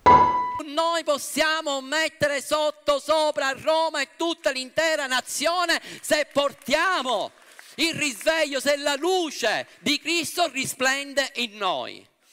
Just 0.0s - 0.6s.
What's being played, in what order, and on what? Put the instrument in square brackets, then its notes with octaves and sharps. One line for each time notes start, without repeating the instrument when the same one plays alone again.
[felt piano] B5